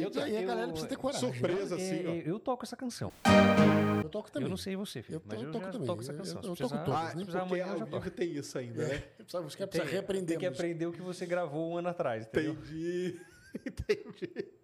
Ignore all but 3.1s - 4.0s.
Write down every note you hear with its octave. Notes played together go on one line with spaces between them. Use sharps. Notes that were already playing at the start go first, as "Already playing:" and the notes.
G2 G3 A#3 D#5 G5
G#2 D#3 G#3